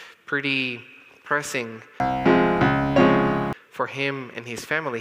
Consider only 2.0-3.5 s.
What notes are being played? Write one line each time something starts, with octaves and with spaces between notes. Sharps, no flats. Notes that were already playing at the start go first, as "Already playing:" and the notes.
Already playing: C2
C3 F3 G#3
C#2
C3 F3 G#3 C#5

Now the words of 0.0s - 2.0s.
pretty pressing